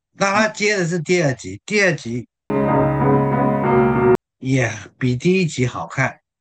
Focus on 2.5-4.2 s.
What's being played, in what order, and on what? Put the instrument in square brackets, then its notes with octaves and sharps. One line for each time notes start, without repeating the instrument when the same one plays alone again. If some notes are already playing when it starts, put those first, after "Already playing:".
Already playing: [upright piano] C#2 C#3 G#3 D#4
C#2 C#3 G#3 D#4
C#3 G#3 B3
C#3 G#3 B3
C#2 B2 A#3
B2 A#3